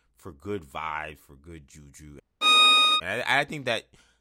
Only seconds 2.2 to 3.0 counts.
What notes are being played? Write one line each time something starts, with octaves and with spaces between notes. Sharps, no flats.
D#6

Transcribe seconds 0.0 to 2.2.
for good vibe, for good juju.